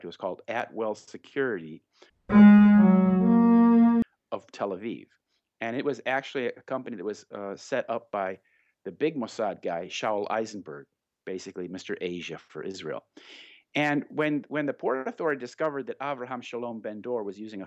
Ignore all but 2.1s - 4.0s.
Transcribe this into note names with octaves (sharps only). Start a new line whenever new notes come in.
G#3
F#3
A#3